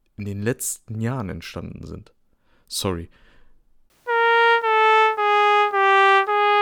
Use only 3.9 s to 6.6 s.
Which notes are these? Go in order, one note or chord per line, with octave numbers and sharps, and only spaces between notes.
A#4
A4
G#4
G4
G#4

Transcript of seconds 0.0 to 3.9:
in den letzten Jahren entstanden sind. Sorry.